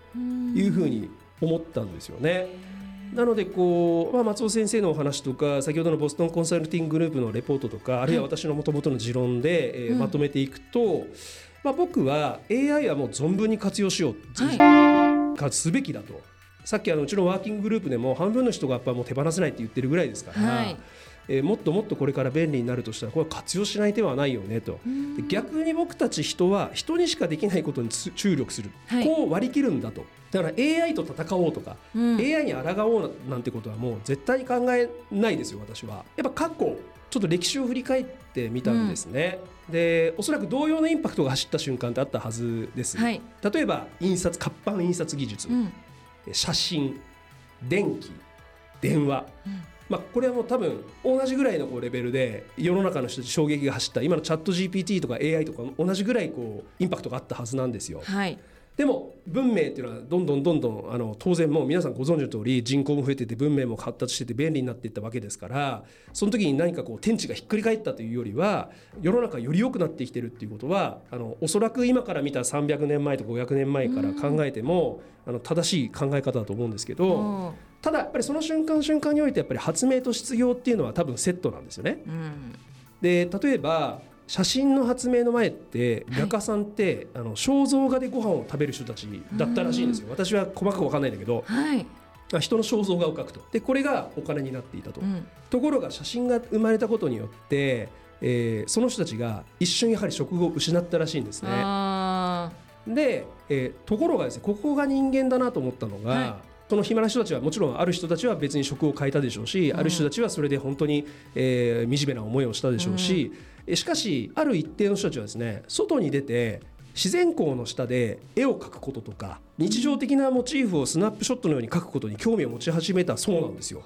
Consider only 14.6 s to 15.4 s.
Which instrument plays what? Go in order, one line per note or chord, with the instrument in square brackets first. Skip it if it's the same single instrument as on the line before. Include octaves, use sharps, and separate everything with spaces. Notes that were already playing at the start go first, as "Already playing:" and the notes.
Already playing: [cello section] D4 F4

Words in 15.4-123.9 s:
活すべきだと。さっきあのうちのワーキンググループでも半分の人がやっぱもう手放せないって言ってるぐらいですから、はいえーもっともっとこれから便利になるとしたらこれは活用しない手はないよねと。で逆に僕たち人は人にしかできないことにつ注力する、はい。こう割り切るんだと。だから AI と戦おうとか、うん。AI に抗おうなんてことはもう絶対に考えないですよ私は。やっぱ過去ちょっと歴史を振り返ってみたんですね、うん、でおそらく同様のインパクトが走った瞬間ってあったはずです、はい、例えば印刷活版印刷技術、うん、写真電気 電話、うんまあ、これはもう多分同じぐらいのこうレベルで世の中の人たち衝撃が走った今のチャット GPT とか AI とか同じぐらいこうインパクトがあったはずなんですよ。はい でも文明っていうのはどんどんどんどんあの当然もう皆さんご存知の通り人口も増えてて文明も発達してて便利になっていったわけですからその時に何かこう天地がひっくり返ったというよりは世の中より良くなってきてるっていうことはあのおそらく今から見た300年前とか500年前から考えてもあの正しい考え方だと思うんですけど ただやっぱりその瞬間瞬間においてやっぱり発明と失業っていうのは多分セットなんですよね。で例えば写真の発明の前って画家さんって、はい、あの肖像画でご飯を食べる人たちだったらしいんですよ。私は細かく分かんないんだけど、はい、人の肖像画を描くと。でこれがお金になっていたと、うん、ところが写真が生まれたことによって、えー、その人たちが一瞬やはり職を失ったらしいんですね。で、えー、ところがですねここが人間だなと思ったのが、はいその暇な人たちはもちろんある人たちは別に職を変えたでしょうし、うん、ある人たちはそれで本当に、えー、惨めな思いをしたでしょうし、うん、しかしある一定の人たちはですね外に出て自然光の下で絵を描くこととか日常的なモチーフをスナップショットのように描くことに興味を持ち始めたそうなんですよ。